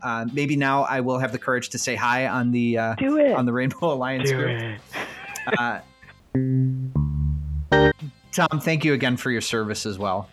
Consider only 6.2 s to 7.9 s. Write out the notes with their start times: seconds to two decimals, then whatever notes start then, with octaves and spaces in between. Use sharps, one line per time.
6.35 C3
6.96 D2
7.72 D2 D4 G4 A#4 G6 A#6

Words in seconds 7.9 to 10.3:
Tom, thank you again for your service as well.